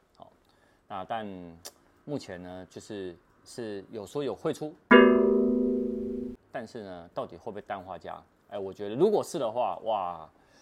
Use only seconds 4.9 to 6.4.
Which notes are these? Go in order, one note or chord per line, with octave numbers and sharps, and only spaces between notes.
A3 B3 F#4 G4 A#4 B4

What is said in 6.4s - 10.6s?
但是呢到底会不会氮化镓？哎，我觉得如果是的话，哇，